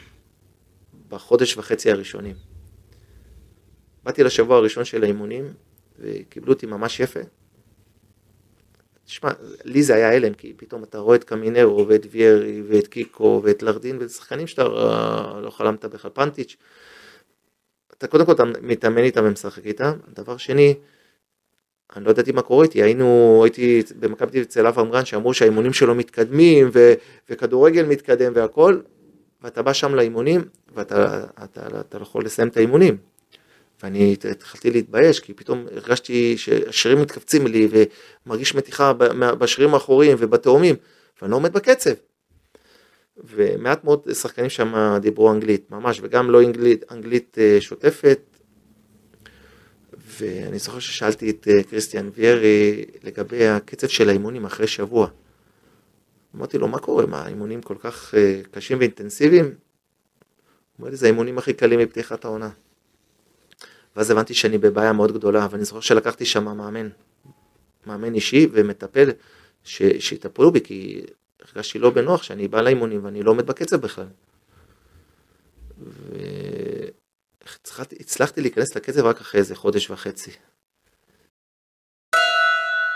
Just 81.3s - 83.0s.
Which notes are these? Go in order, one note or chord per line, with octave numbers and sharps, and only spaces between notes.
E5 F5 F#6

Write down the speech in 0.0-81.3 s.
בחודש וחצי הראשונים. באתי לשבוע הראשון של האימונים, וקיבלו אותי ממש יפה. תשמע, לי זה היה הלם, כי פתאום אתה רואה את קמינרו ואת ויירי ואת קיקו ואת לרדין ואת שחקנים שאתה לא חלמת בכלל, פנטיץ'. אתה קודם כל אתה מתאמן איתם ומשחק איתם, דבר שני, אני לא ידעתי מה קורה איתי, היינו, הייתי במכבי אצל אברהם גרנט שאמרו שהאימונים שלו מתקדמים ו, וכדורגל מתקדם והכל, ואתה בא שם לאימונים, ואתה אתה, אתה, אתה לא יכול לסיים את האימונים. ואני התחלתי להתבייש, כי פתאום הרגשתי שהשרירים מתכווצים לי, ומרגיש מתיחה בשרירים האחוריים ובתאומים, ואני לא עומד בקצב. ומעט מאוד שחקנים שם דיברו אנגלית, ממש, וגם לא אנגלית, אנגלית אה, שוטפת. ואני זוכר ששאלתי את אה, קריסטיאן ויארי לגבי הקצב של האימונים אחרי שבוע. אמרתי לו, מה קורה? מה, האימונים כל כך אה, קשים ואינטנסיביים? הוא אומר לי, זה האימונים הכי קלים מפתיחת העונה. ואז הבנתי שאני בבעיה מאוד גדולה, ואני זוכר שלקחתי שם מאמן, מאמן אישי ומטפל, שיטפלו בי, כי הרגשתי לא בנוח שאני בא לאימונים ואני לא עומד בקצב בכלל. והצלחתי להיכנס לקצב רק אחרי איזה חודש וחצי.